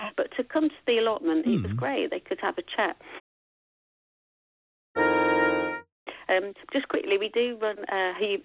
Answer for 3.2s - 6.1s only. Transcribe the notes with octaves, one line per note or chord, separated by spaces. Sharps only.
F2 D#3 D#4 E4 A#4